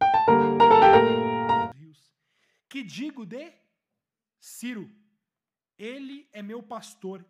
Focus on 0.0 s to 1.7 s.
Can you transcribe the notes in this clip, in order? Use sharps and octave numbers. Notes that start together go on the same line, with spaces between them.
G5
A5
D3 G3 A#3 A#4 A#5
A#4 A#5
A4 A5
G4 G5
A#2 A3 A#4 A#5
A#5